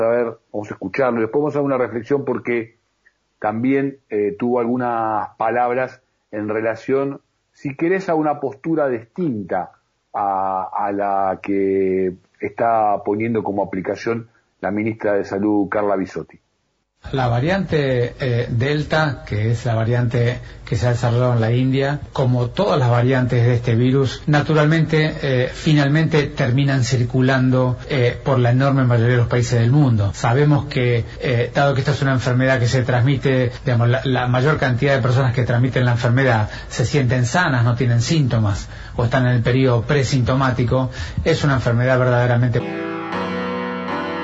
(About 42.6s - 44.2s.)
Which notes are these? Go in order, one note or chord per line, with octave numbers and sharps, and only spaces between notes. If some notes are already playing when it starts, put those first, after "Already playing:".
Already playing: A2 E3 G3
F#2 F#3 B3
F#2 E3 B3 D4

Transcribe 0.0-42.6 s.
a ver, vamos a escucharlo. Después vamos a hacer una reflexión porque también eh, tuvo algunas palabras en relación, si querés, a una postura distinta a, a la que está poniendo como aplicación la ministra de Salud, Carla Bisotti. La variante eh, Delta, que es la variante que se ha desarrollado en la India, como todas las variantes de este virus, naturalmente eh, finalmente terminan circulando eh, por la enorme mayoría de los países del mundo. Sabemos que, dado que esta es una enfermedad que se transmite, digamos, la, mayor cantidad de personas que transmiten la enfermedad se sienten sanas, no tienen síntomas o están en el periodo presintomático, es una enfermedad verdaderamente